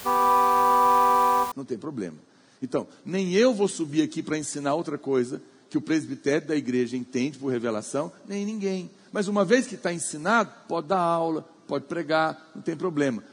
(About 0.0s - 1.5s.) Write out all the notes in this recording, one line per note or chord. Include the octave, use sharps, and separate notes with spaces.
B3 G4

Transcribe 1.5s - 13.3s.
não tem problema. Então, nem eu vou subir aqui para ensinar outra coisa que o presbitério da igreja entende por revelação, nem ninguém. Mas uma vez que está ensinado, pode dar aula, pode pregar, não tem problema.